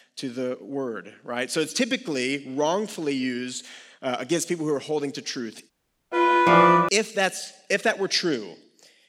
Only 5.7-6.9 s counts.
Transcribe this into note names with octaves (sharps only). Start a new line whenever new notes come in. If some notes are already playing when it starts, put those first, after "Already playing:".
F4 B4
E3 F3 D5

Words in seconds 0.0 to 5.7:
to the word, right? So it's typically wrongfully used uh, against people who are holding to truth.